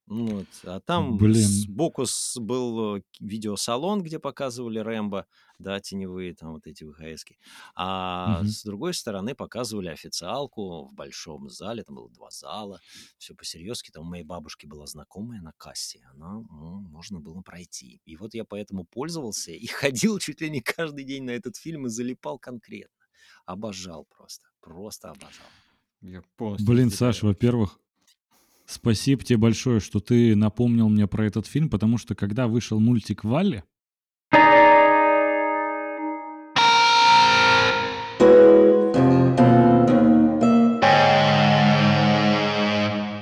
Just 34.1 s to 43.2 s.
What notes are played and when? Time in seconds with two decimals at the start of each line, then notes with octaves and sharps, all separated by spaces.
34.33 D#4 G#4 D5 A#5
36.56 C4 A#4
38.20 G#3 E4 F#4 B4 C#5
38.94 F2 C3 F3
39.37 D#2 B2 C4 F4 A4
39.87 D#2 D#3
40.41 A#3 E5
40.82 G#2 D3 C#5 G5 G#5